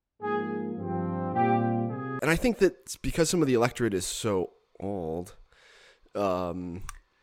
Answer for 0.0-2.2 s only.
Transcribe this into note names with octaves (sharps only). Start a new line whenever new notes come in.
G#2 F3 A#3 G#4
G2 F3 C4
A#2 G3 C4 F4 G4
C3 G#4